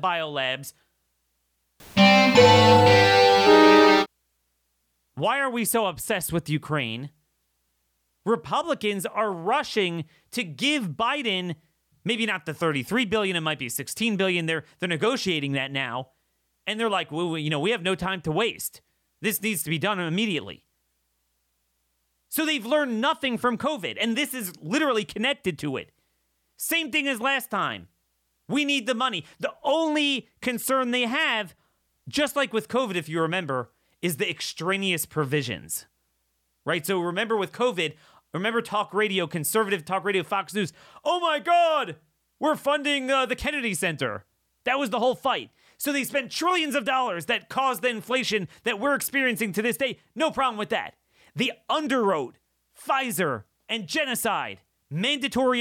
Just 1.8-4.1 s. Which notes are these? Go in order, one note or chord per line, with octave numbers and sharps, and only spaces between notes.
G3 C4
G#2 A3 B4 A5
G3
D#4 G#4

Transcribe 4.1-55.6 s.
why are we so obsessed with Ukraine? Republicans are rushing to give Biden maybe not the 33 billion, it might be 16 billion. They're they're negotiating that now and they're like, well, you know, we have no time to waste. This needs to be done immediately. So they've learned nothing from COVID, and this is literally connected to it. Same thing as last time. We need the money. The only concern they have, just like with COVID, if you remember, is the extraneous provisions. Right? So remember with COVID, remember talk radio, conservative talk radio, Fox News. Oh my God, we're funding uh, the Kennedy Center. That was the whole fight. So they spent trillions of dollars that caused the inflation that we're experiencing to this day. No problem with that. They underwrote Pfizer and genocide, mandatory